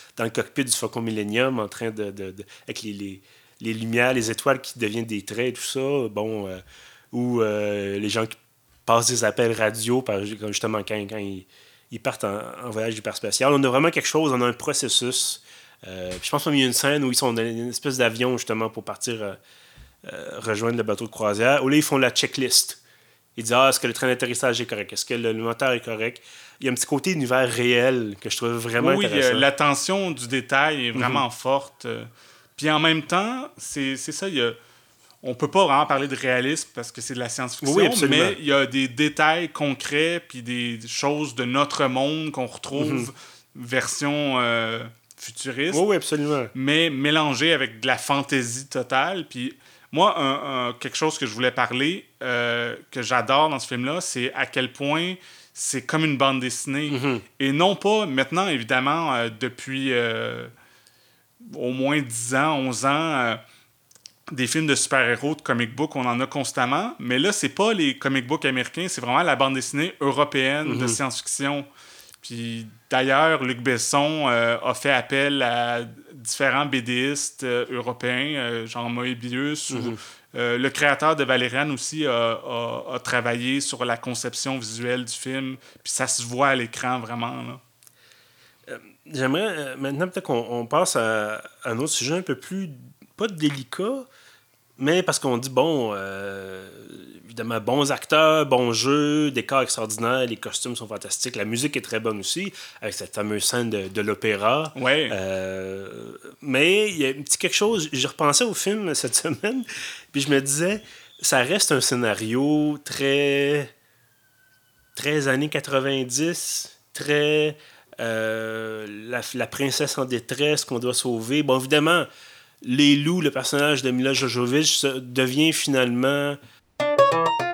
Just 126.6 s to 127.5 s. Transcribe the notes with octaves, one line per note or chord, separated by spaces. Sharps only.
D4
C#5
E3
A#5
F4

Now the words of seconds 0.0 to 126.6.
dans, le cockpit du Faucon Millennium en train de... de, avec les, les, les, lumières, les étoiles qui deviennent des traits tout ça. Bon... Euh, ou euh, les gens qui passent des appels radio, justement quand, ils, partent en, voyage hyperspatial. On a vraiment quelque chose, on a un processus. Euh, je pense qu'il y a une scène où ils sont dans une espèce d'avion justement pour partir euh, rejoindre le bateau de croisière. Où là, ils font la checklist. Ils disent Ah, est-ce que le train d'atterrissage est correct? Est-ce que le, moteur est correct? Il y a un petit côté univers réel que je trouve vraiment oui, intéressant. Oui, l'attention du détail est vraiment mhm. forte. Puis en même temps, c'est ça, il y a on peut pas vraiment parler de réalisme parce que c'est de la science-fiction, mais il y a des détails concrets puis des choses de notre monde qu'on retrouve mhm. version euh, futuriste. Oui, absolument. Mais mélangé avec de la fantaisie totale. Puis moi, quelque chose que je voulais parler, euh, que j'adore dans ce film-là, c'est à quel point c'est comme une bande dessinée. Mhm. Et non pas, maintenant, évidemment, euh, depuis au moins 10 ans, 11 ans des films de super-héros, de comic book, on en a constamment. Mais là, c'est pas les comic books américains, c'est vraiment la bande dessinée européenne de mhm. science-fiction. Puis d'ailleurs, Luc Besson euh, a fait appel à différents BDistes euh, européens, euh, genre Moebius, ou mhm. le créateur de Valérian aussi a, travaillé sur la conception visuelle du film. Puis ça se voit à l'écran vraiment. J'aimerais maintenant peut-être qu'on passe à, à, un autre sujet un peu plus, pas délicat, mais parce qu'on dit, bon, euh, évidemment, bons acteurs, bons jeux, décors extraordinaires, les costumes sont fantastiques, la musique est très bonne aussi, avec cette fameuse scène de, l'opéra. Ouais. Euh, mais il y a un petit quelque chose, j'ai repensé au film cette semaine, puis je me disais, ça reste un scénario très. très années 90, très. Euh, la, la, princesse en détresse qu'on doit sauver. Bon, évidemment, les loups, le personnage de Mila Jojovic, devient finalement,